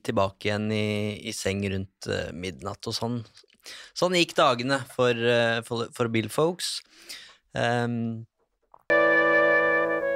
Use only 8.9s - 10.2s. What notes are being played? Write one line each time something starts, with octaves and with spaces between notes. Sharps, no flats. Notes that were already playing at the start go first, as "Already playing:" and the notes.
Already playing: A2 E3 D5
D5
A2 E3 C#5